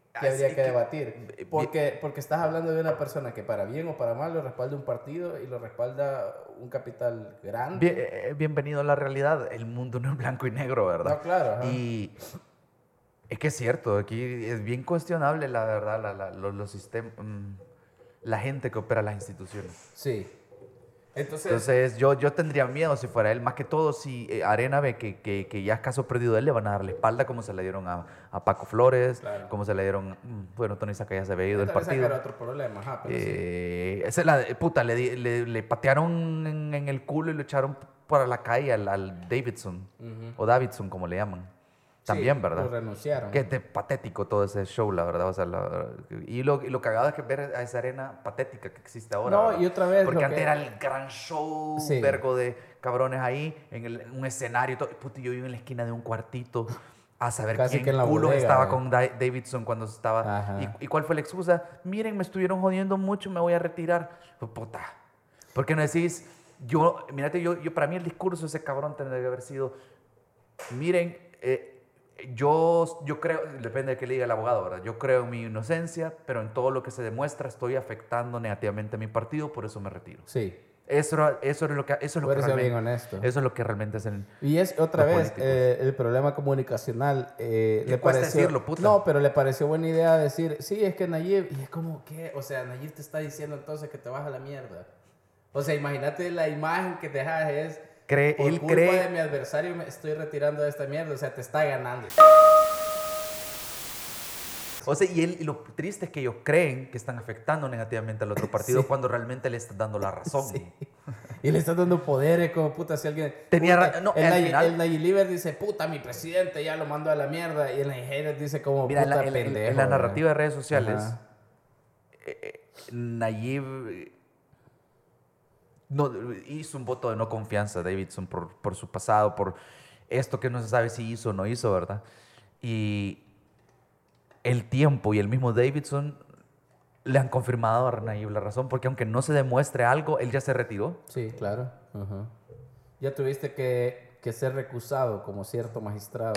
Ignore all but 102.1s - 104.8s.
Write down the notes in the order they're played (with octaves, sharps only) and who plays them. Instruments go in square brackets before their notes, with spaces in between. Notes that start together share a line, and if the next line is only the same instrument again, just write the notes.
[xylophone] D#5 D#6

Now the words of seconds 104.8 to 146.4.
o sea, y, él, y lo triste es que ellos creen que están afectando negativamente al otro partido Sí. cuando realmente le están dando la razón. Sí. Y le estás dando poderes como puta si alguien... Tenía puta, no, el, final- el dice, puta, mi presidente ya lo mandó a la mierda. Y el Nayib dice como, Mira, puta, en la- en la- pendejo. en la narrativa de redes sociales, eh, eh, Nayib eh, no, hizo un voto de no confianza a Davidson por, por su pasado, por esto que no se sabe si hizo o no hizo, ¿verdad? Y el tiempo y el mismo Davidson le han confirmado a Nayib la razón, porque aunque no se demuestre algo, él ya se retiró. Sí, claro. Ya tuviste que, que ser recusado como cierto magistrado.